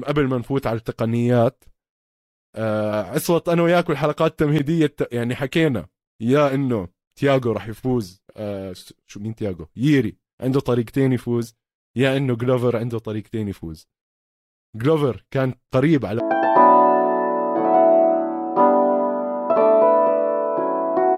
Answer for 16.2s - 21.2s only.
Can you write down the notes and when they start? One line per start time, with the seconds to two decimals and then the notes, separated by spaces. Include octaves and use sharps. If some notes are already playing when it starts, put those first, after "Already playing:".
Already playing: A3 C#4 E4
16.31 G5
16.43 A5
16.55 F#3 B3 D4 B5
17.55 F#3 A3 E4 F#5
17.65 E5
17.74 F#5
18.56 G3 B3 D4
19.50 E5
19.56 A3 D4 D5
19.81 B4
20.06 B4
20.57 F#3 C#4 E4
20.97 F#4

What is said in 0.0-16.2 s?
قبل ما نفوت على التقنيات. أه عصوت أنا وياك الحلقات التمهيدية يعني حكينا يا إنه تياجو راح يفوز. أه شو مين تياجو ييري عنده طريقتين يفوز يا إنه جلوفر عنده طريقتين يفوز. جلوفر كان قريب على